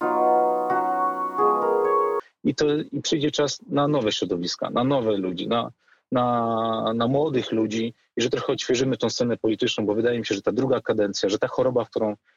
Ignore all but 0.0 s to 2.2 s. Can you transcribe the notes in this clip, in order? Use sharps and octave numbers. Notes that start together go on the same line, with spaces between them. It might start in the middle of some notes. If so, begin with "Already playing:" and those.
F#3 B3 D#4 F4
F#3 C#4 F4 F#4
F3 G#3 B3 F4 G#4
A#4
C#5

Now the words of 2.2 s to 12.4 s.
i, to, i przyjdzie czas na nowe środowiska, na nowe ludzi, na, na, na młodych ludzi i że trochę odświeżymy tą scenę polityczną, bo wydaje mi się, że ta druga kadencja, że ta choroba, w którą